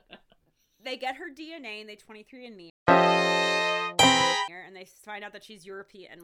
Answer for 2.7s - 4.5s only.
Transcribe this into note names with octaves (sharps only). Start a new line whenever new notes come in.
F3 C#4 G4 A4 C5 D#5 E5
E3 C4 G#4 G5 A#5 B5